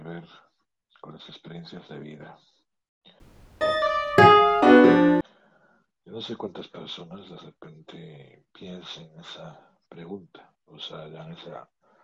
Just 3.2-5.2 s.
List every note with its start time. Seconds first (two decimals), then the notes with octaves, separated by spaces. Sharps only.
3.61 D#5 A6
3.82 D5
4.18 G#4 F5
4.62 B3 D4 F#4
4.84 F3